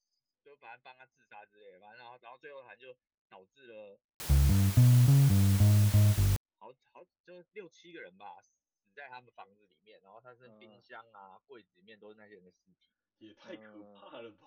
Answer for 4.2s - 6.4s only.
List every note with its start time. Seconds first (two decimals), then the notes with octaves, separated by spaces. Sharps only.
4.30 C#2
4.49 G2
4.77 B2
5.08 C#3
5.30 G2
5.60 G#2
5.94 G#2
6.17 G1